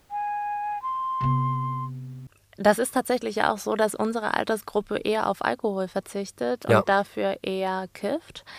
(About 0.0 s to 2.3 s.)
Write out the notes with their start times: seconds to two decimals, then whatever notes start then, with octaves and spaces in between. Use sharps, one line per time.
0.11 G#5
0.82 C6
1.21 C3 B3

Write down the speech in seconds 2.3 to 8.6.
das ist tatsächlich auch so, dass unsere Altersgruppe eher auf Alkohol verzichtet und ja. dafür eher kifft.